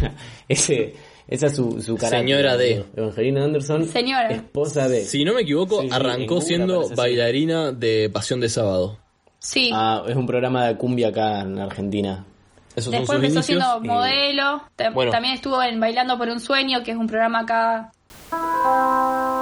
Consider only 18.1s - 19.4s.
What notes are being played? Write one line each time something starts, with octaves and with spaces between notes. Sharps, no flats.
E4
B4
C5
C4